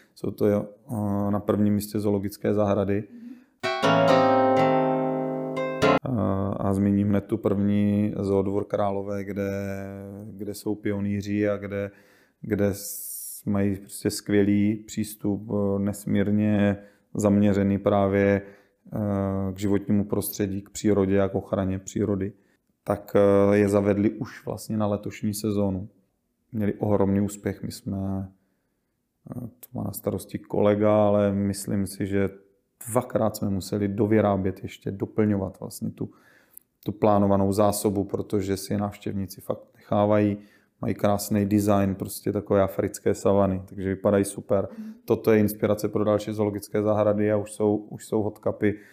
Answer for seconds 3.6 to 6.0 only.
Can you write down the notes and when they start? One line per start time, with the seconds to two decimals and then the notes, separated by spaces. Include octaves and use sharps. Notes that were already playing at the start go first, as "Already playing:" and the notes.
3.63 F#4 E5 G5
3.83 A2 E3 A#3 B3 C#4
4.08 C4 D#4 G4
4.57 D#3 A3
5.56 C5
5.82 F2 D3 G#3 A3 C#4 F4